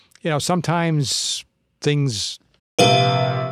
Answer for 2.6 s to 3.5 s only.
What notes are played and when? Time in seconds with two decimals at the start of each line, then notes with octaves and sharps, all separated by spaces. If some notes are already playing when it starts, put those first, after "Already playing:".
2.79 A#1 C3 A#4 B4 F5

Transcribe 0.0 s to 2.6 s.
you know, sometimes things